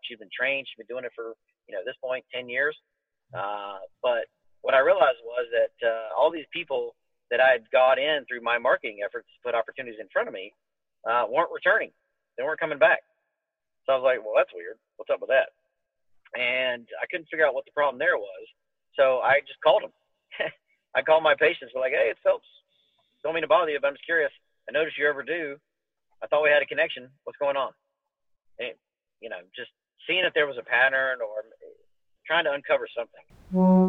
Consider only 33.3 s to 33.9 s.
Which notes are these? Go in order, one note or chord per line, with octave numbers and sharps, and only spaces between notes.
F#3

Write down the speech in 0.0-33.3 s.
She'd been trained. She'd been doing it for, you know, at this point, 10 years. Uh, but what I realized was that uh, all these people that I had got in through my marketing efforts to put opportunities in front of me uh, weren't returning. They weren't coming back. So I was like, well, that's weird. What's up with that? And I couldn't figure out what the problem there was. So I just called them. I call my patients, like, hey, it's Phelps. Don't mean to bother you, but I'm just curious. I noticed you're overdue. I thought we had a connection. What's going on? And, you know, just seeing if there was a pattern or trying to uncover something.